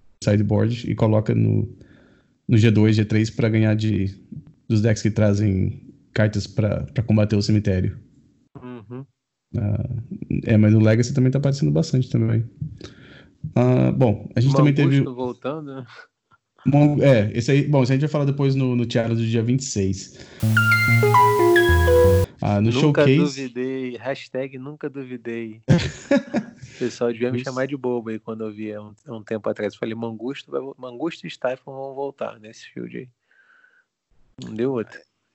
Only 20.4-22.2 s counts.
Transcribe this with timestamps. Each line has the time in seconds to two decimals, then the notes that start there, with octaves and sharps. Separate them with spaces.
20.43 A2
20.57 F6
20.72 C7
20.88 A#2
21.03 G#4
21.14 B5
21.39 F4
21.56 G#6
21.69 E2
21.87 B4
22.04 F#2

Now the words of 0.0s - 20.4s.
sideboard e coloca no, no G2, G3 para ganhar de dos decks que trazem cartas para combater o cemitério. Uhum. Uh, é, mas o Legacy também tá aparecendo bastante também. Uh, bom, a gente Mangusto também teve. voltando, né? Mon- É, esse aí. Bom, isso a gente vai falar depois no, no teatro do dia 26.